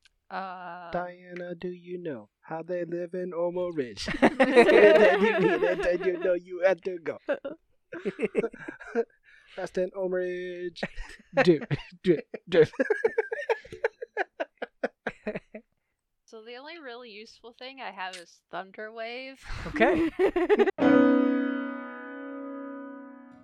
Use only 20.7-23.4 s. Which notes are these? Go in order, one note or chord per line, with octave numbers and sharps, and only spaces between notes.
B3 C#4 D#4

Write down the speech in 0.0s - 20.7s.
Uh, Dianna, do you know how they live in Omeridge? and then you need it, and you know you had to go. Fast in Omeridge. Do, do, do. so the only really useful thing I have is Thunder Wave, Okay,